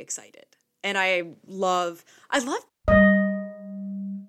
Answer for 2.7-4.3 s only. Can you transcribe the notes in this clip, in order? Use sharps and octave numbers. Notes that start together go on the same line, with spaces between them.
G3 D#5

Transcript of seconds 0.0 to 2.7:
excited and I love I love